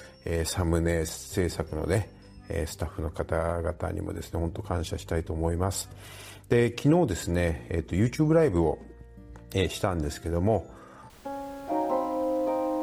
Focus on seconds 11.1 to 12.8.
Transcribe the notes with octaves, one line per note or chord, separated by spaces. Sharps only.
C#4
F#3 D#4 F5 G5
C4 B5 C6
D#4 G5 D6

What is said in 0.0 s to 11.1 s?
えー、サムネ制作のねえスタッフの方々にもですね、本当感謝したいと思います。で、昨日ですね、えっ、ー、と、YouTube ライブを えしたんですけども、